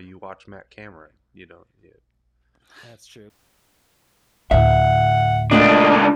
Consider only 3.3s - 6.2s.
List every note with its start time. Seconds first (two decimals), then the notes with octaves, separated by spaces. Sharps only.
4.51 D2 A2 E5 F#5
5.51 C#2 A#2 A3 A#3 D4 D#5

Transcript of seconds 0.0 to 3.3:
you watch Matt Cameron. You don't. You, That's true.